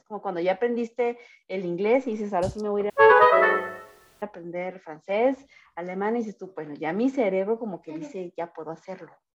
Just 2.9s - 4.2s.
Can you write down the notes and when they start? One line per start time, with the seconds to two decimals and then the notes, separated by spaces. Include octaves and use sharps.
2.98 A4 C#5
3.09 G#4 B4
3.20 B4 D#5
3.31 G#2 F#3 C#5 E5
3.42 F#4 A4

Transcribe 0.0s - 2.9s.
Es como cuando ya aprendiste el inglés y dices, ahora sí me voy a ir